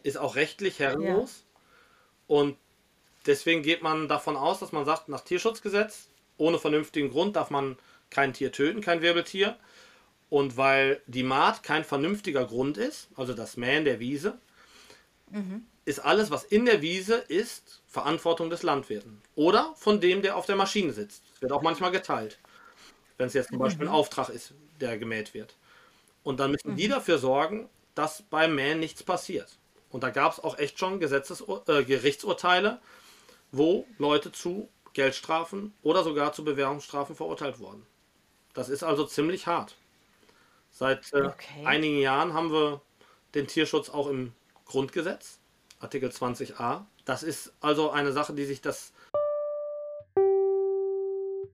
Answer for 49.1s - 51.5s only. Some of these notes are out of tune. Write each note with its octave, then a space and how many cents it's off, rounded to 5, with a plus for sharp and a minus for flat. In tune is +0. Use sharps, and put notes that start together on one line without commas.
D5 +5
G4 -15